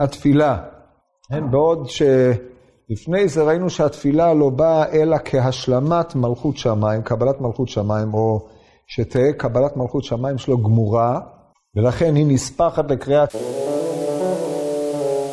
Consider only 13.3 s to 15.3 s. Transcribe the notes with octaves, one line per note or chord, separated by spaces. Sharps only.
A2
B2
C#3
D3
E3
D3
D3
F#3
E3
D3
D3
C#3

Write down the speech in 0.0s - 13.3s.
התפילה. כן, בעוד שלפני זה ראינו שהתפילה לא באה אלא כהשלמת מלכות שמיים, קבלת מלכות שמיים, או שתהא קבלת מלכות שמיים שלו גמורה, ולכן היא נספחת לקריאת